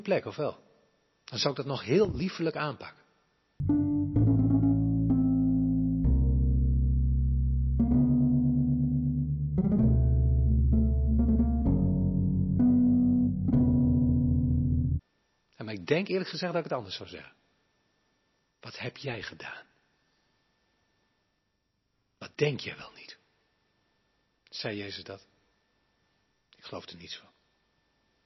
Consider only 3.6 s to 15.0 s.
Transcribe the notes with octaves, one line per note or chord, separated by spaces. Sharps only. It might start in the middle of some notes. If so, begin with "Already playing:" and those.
Already playing: G1 F#2 C#3
D4
A1 A2 D4
C#4
C4
C#4
C#4
C4
C2 A#2
A#3
D2 C#3 B3
F#3
G3
G#3
C#2 B2 A3
A3
A#3
A3
A#3
G1 F#2 C#3
B3
C4
E1 D#2 C#3 B3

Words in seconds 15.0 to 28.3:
En maar ik denk eerlijk gezegd dat ik het anders zou zeggen. Wat heb jij gedaan? Wat denk je wel niet? Zei Jezus dat? Ik geloof er niets van.